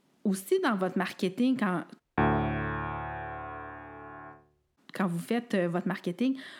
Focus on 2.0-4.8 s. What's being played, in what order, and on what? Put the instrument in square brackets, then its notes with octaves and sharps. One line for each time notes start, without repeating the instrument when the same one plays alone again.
[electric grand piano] D2 A2